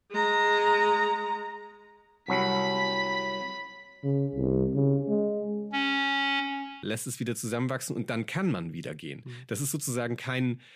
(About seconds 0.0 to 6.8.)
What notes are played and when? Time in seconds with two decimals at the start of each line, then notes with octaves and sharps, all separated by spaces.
0.12 G#3 A#5
2.28 C2 F#3 B5 B6
4.03 C#3
4.35 C2
4.75 C#3
5.08 G#3
5.72 C#4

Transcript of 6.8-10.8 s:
lässt es wieder zusammenwachsen und dann kann man wieder gehen. Mhm. Das ist sozusagen kein,